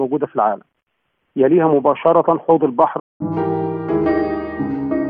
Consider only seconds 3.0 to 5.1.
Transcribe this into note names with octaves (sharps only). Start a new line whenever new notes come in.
G#2 E3 G3
G4 A#4
D#2 D#3 G#3 E4 G#4
D#4 G4
C#2 C#3 G#3
D#4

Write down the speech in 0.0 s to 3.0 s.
موجودة في العالم. يليها مباشرة حوض البحر